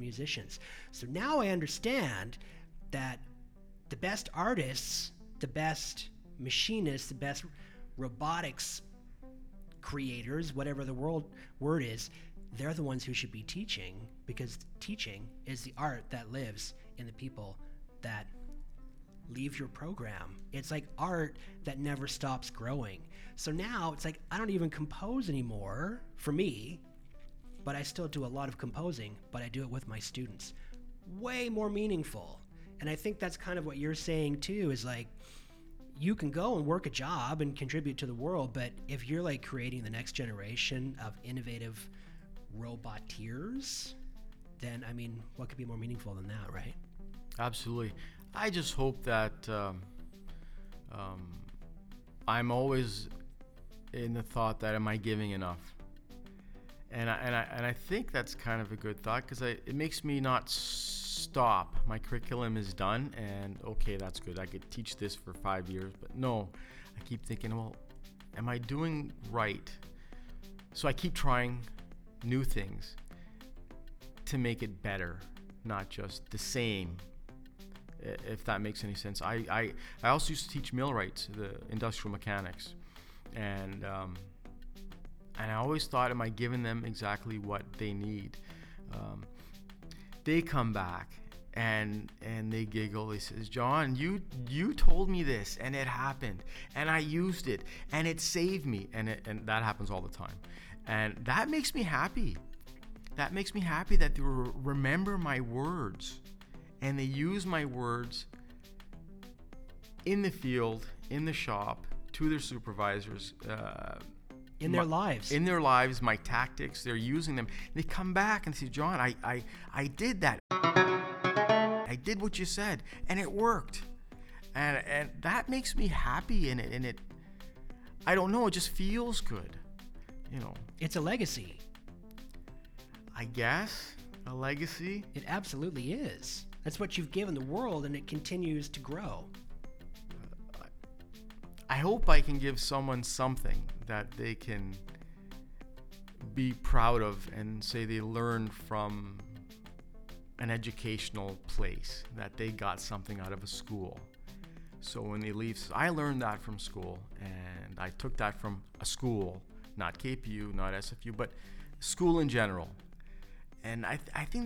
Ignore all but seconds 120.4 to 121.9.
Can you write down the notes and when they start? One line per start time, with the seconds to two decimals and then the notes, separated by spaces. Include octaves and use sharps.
120.51 F#3
120.63 E3
120.76 F#3
120.88 F#3
121.24 F#3
121.36 G#3
121.49 A3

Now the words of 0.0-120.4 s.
musicians. So now I understand that the best artists, the best machinists, the best robotics creators, whatever the world word is, they're the ones who should be teaching because teaching is the art that lives in the people that leave your program. It's like art that never stops growing. So now it's like I don't even compose anymore for me, but I still do a lot of composing, but I do it with my students. Way more meaningful. And I think that's kind of what you're saying too is like you can go and work a job and contribute to the world, but if you're like creating the next generation of innovative roboteers, then I mean, what could be more meaningful than that, right? Absolutely. I just hope that um, um, I'm always in the thought that am I giving enough? And I, and I, and I think that's kind of a good thought because it makes me not stop. My curriculum is done, and okay, that's good. I could teach this for five years, but no, I keep thinking, well, am I doing right? So I keep trying new things to make it better, not just the same. If that makes any sense. I, I, I also used to teach millwrights, the industrial mechanics, and um, and I always thought, am I giving them exactly what they need? Um, they come back and and they giggle they says john you you told me this and it happened and i used it and it saved me and it, and that happens all the time and that makes me happy that makes me happy that they remember my words and they use my words in the field in the shop to their supervisors uh, in their my, lives. In their lives, my tactics, they're using them. They come back and say, John, I, I, I did that.